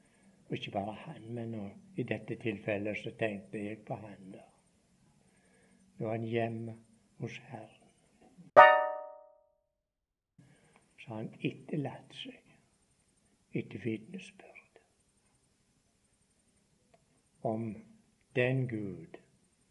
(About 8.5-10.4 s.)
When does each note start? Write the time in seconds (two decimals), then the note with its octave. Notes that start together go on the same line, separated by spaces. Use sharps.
8.57 D5 D#5 F#5 A#5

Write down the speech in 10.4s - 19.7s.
så har han etterlatt seg etter vitnesbyrd om den Gud